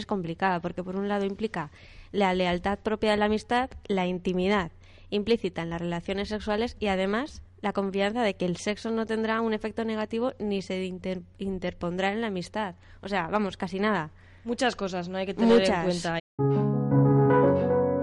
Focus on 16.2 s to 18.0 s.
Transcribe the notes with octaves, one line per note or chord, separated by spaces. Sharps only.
C#3 G#4
G#3
B3
C#3 B4
G#4
C#3
G#4
C#3 B4
F#2 C#5
B3
B4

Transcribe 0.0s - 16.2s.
es complicada, porque por un lado implica la lealtad propia de la amistad, la intimidad implícita en las relaciones sexuales y además la confianza de que el sexo no tendrá un efecto negativo ni se inter- interpondrá en la amistad. O sea, vamos, casi nada. Muchas cosas, ¿no? Hay que tener en cuenta.